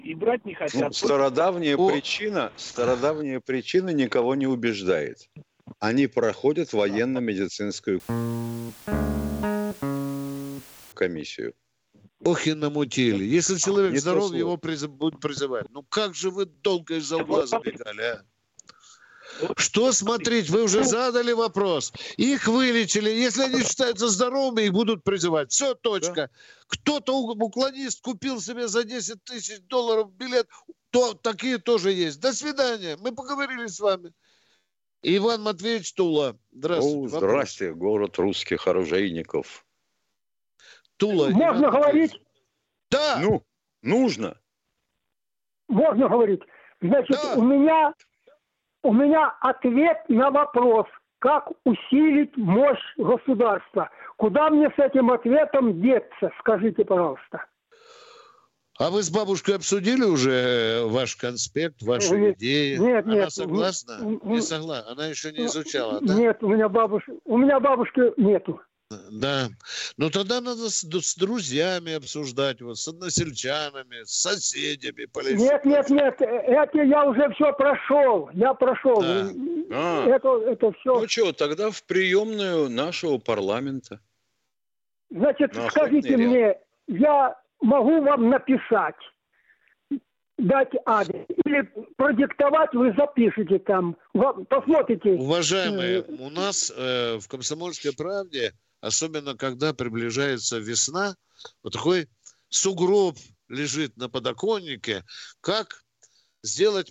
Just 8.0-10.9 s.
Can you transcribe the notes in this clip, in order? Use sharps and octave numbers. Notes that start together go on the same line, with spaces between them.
A#2
D2 G#3
G#3 A#5
C#3